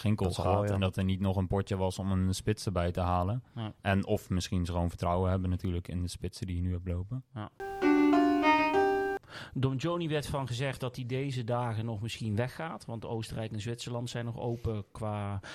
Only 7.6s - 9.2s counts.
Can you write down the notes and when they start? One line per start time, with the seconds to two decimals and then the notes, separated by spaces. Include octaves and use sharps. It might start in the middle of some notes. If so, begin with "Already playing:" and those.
Already playing: G4
7.82 D4 F#4
8.13 F4
8.43 D#4
8.74 G4